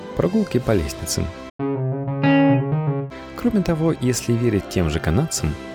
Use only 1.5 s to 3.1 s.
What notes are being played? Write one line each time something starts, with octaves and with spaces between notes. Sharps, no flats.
C#3
C3
C#3
C#3
D#3 C#4
C3
C#3
D#3
C#3